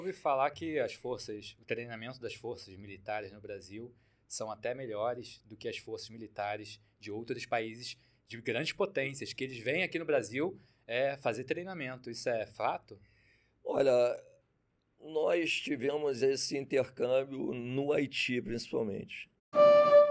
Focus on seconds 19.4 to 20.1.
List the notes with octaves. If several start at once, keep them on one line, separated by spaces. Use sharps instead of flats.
D5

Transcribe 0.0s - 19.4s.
ouvi falar que as forças, o treinamento das forças militares no Brasil são até melhores do que as forças militares de outros países de grandes potências, que eles vêm aqui no Brasil é fazer treinamento. Isso é fato? Olha, nós tivemos esse intercâmbio no Haiti, principalmente.